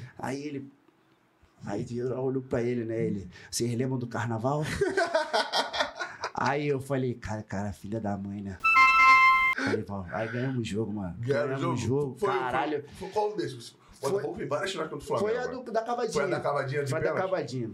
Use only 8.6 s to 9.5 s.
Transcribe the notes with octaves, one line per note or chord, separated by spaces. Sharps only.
E6
C6
E6
C6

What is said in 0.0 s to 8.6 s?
Aí ele. Aí eu olhou pra ele, né? Ele. Vocês lembram do carnaval? Aí eu falei, cara, cara, filha da mãe, né?